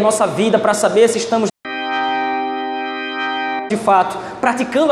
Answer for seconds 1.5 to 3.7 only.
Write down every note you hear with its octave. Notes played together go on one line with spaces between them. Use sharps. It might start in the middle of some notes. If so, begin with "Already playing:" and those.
C4 D#4 G4 D#5 G5